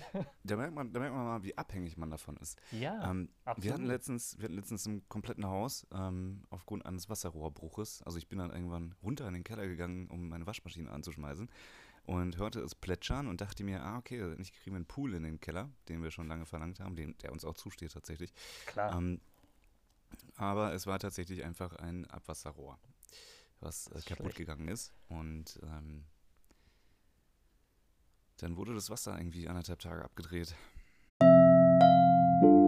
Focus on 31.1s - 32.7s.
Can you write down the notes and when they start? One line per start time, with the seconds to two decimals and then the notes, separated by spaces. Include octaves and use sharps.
31.20 C3 F3 C4 E5
31.81 F5
32.41 G3 D4 F4 A4